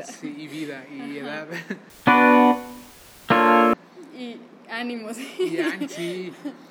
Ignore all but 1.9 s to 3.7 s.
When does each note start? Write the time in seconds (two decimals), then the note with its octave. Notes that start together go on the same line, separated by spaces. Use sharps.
2.07 B3 D4 F#4 B4 D5
3.30 A#3 D4 F4 A4 C#5